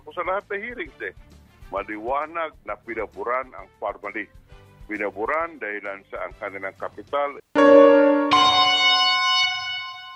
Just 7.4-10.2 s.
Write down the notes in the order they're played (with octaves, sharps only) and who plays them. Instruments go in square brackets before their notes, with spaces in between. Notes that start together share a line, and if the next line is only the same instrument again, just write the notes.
[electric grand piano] D4 A#4 C#5
[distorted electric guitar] F#5 [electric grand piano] C6